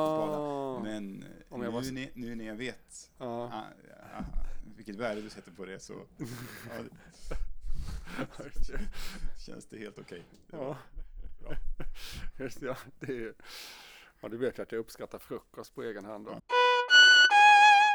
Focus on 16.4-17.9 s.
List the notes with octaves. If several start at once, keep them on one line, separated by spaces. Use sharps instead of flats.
B4
F#6
G#5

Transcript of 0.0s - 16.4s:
bada. Ah. Men Om nu, jag var- när- nu när jag vet Ja. ah, ah, vilket värde du sätter på det så det, känns det helt okej. Var Ja. bra. Just ja. Det är, ja, du vet ju att jag uppskattar frukost på egen hand Ja.